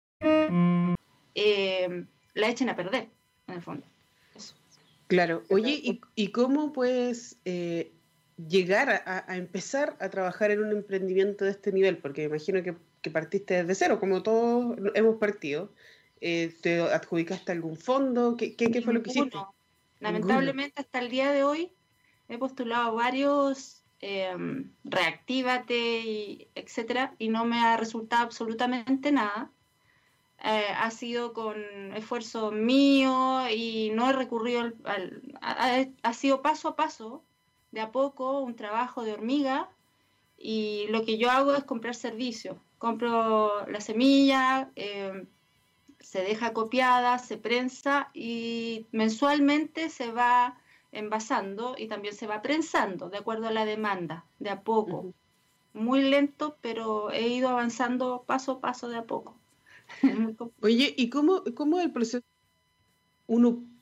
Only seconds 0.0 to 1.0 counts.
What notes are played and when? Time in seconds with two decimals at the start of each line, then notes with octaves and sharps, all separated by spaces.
0.22 D#4
0.51 F3